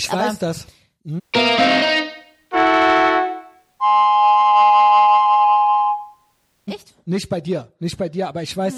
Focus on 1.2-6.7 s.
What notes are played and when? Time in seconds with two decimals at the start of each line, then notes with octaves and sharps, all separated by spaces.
1.35 B3 A#4 E5 F5
1.58 C4 D#4 C5 F5
1.82 D#4
2.53 E4 F#4 A4 F#5
3.81 G#5 C6